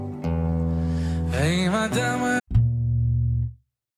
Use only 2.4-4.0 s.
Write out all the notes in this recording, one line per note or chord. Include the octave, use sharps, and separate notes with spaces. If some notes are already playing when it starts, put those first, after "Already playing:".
D2 A#2